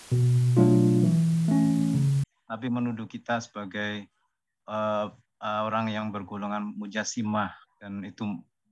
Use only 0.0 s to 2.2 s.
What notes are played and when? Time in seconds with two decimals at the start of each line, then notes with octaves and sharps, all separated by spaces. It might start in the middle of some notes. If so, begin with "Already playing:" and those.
0.12 B2
0.57 F#3 A3 D4 F4
1.03 E3
1.48 A3 C#4
1.94 C#3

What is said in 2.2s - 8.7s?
Tapi menuduh kita sebagai uh, uh, orang yang bergolongan mujasimah dan itu